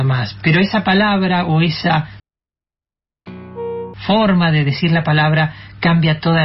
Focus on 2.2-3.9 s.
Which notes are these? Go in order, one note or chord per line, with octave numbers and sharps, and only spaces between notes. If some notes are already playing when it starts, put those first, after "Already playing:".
F#2 B2 F#3
A#4